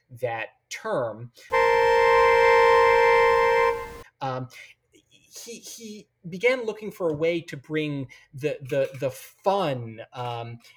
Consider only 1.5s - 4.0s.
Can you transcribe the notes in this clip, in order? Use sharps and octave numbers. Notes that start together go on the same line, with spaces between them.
A#4 C5 A5 C6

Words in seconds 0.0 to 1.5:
that term.